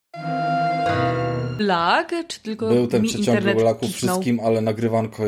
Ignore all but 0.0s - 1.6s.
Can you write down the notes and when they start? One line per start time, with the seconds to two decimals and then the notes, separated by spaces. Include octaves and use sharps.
0.14 D#3 E3 C4 F5
0.86 D#2 B2 D#3 E3 F6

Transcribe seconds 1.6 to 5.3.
lag, czy tylko Był ten przeciągły lag u wszystkim, ale nagrywanko